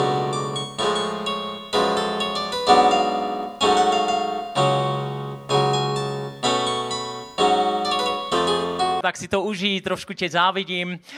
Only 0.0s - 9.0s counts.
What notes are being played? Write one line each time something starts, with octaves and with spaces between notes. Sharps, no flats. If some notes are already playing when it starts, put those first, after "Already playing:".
Already playing: C#2 B2 F#3 A3 D4 C#6
D6
C#6
A2 F3 G#3 C#6
C#6
C#5
F#2 F3 G#3 B4
A4
C#5
D5
B4
G#2 F#3 B3 D4 D5
F5
G#2 F#3 A3 C#4 G#5
F#5
F5
F5
C#2 C#3 F#3 C#4
C#2 C#3 F#3 G#5
G#5
A5
B2 A3 C#4 B5
C#6
B5
G#2 F#3 C#4
D5
C#5
B4
C#5
F2 F3 A3 A4
G#4
F#4